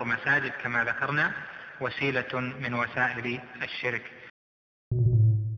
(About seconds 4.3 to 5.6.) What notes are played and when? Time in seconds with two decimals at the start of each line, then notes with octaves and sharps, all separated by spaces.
4.91 B2
4.99 A#2
5.06 B2
5.13 A2